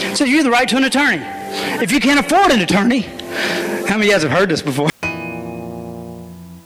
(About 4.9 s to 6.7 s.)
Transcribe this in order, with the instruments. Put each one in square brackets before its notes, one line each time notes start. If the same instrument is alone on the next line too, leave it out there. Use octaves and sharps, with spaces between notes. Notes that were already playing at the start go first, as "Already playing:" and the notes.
[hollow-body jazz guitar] F2 D#5 [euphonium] A#2 [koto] E3 [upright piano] D#7